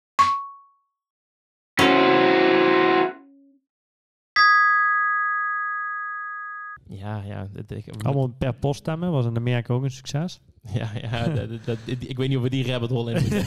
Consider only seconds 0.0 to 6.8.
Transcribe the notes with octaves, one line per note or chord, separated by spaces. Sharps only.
C#6
C#4 E4 F#4 C5
D#6 G#6 B6